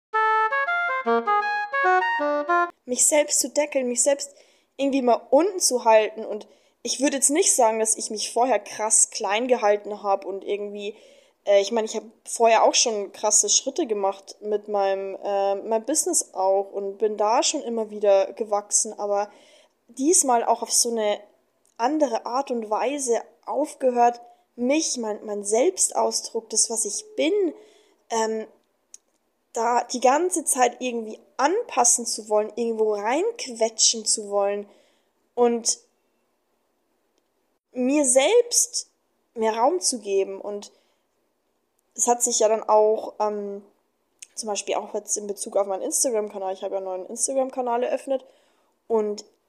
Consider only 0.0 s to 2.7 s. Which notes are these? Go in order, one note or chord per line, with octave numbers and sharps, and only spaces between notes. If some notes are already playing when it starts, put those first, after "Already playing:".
A4
C#5
F5
C5
A#3
G#4
G#5
C#5
F#4
A#5
D4
F4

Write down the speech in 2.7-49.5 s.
Mich selbst zu deckeln, mich selbst irgendwie mal unten zu halten. Und ich würde jetzt nicht sagen, dass ich mich vorher krass klein gehalten habe und irgendwie äh, ich meine, ich habe vorher auch schon krasse Schritte gemacht mit meinem, äh, meinem Business auch und bin da schon immer wieder gewachsen, aber diesmal auch auf so eine andere Art und Weise aufgehört, mich, mein, mein Selbstausdruck, das, was ich bin, ähm, da die ganze Zeit irgendwie anpassen zu wollen, irgendwo reinquetschen zu wollen und mir selbst mehr Raum zu geben und es hat sich ja dann auch, ähm, zum Beispiel auch jetzt in Bezug auf meinen Instagram-Kanal, ich habe ja einen neuen Instagram-Kanal eröffnet und